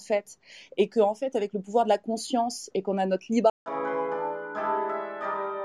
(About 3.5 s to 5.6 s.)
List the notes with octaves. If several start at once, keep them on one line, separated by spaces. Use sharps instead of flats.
C#3 E3
B4 C6
D4
G#3 E4 G4 A4
E5
G3 D#4 D5 D#5